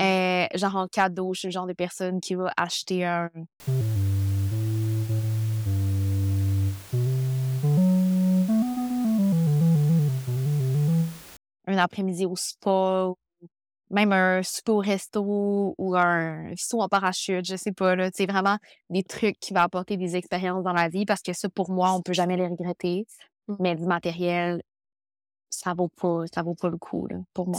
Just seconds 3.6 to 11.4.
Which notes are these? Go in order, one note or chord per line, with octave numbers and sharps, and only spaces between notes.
C3
A2
G2
A2
A2
A2
G2
B2
C3
D3
F#3
A3
B3
B3
B3
A3
G3
E3
D3
E3
D3
E3
D3
C3
B2
C3
D3
C3
D3
E3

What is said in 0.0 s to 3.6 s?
euh, genre en cadeau, je suis le genre de personne qui va acheter un,